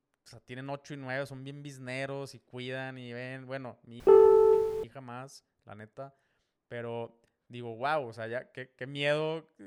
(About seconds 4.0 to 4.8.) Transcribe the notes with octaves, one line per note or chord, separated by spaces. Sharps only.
G4 A4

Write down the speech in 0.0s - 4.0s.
o sea, tienen 8 y 9, son bien bisneros y cuidan y ven, bueno, mi